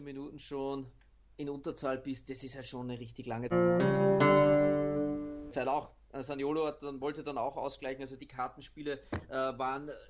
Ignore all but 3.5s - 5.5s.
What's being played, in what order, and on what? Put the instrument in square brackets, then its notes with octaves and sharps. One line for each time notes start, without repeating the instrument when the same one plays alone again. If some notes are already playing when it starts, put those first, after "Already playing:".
Already playing: [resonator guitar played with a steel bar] A#2 [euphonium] F3
[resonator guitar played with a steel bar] C#3 [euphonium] G3
[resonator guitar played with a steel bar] D3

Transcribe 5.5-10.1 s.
Zeit. Auch äh, Saniolo hat dann, wollte dann auch ausgleichen, also die Kartenspiele äh, waren